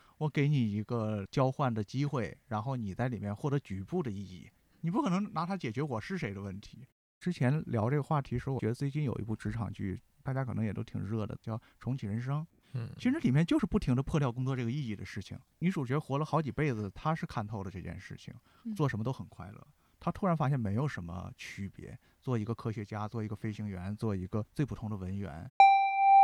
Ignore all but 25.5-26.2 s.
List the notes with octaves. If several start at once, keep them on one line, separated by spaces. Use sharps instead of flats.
G5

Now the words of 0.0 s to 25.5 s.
我给你一个交换的机会，然后你在里面获得局部的意义，你不可能拿它解决我是谁的问题。之前聊这个话题时候，我觉得最近有一部职场剧，大家可能也都挺热的，叫《重启人生》。嗯，其实里面就是不停的破掉工作这个意义的事情。女主角活了好几辈子，她是看透了这件事情，做什么都很快乐。她突然发现没有什么区别，做一个科学家，做一个飞行员，做一个最普通的文员，